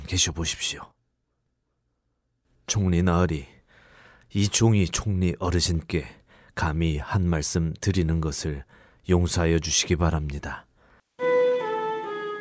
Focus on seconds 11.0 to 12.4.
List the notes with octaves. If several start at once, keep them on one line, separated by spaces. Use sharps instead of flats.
B4
A4
G#4